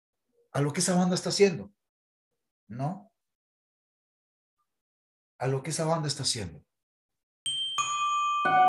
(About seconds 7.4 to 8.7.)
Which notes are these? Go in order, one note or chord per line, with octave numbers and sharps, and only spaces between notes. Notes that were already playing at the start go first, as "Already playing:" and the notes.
G7
D6 D#7
F#5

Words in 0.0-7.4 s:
a lo que esa banda está haciendo, ¿no? A lo que esa banda está haciendo.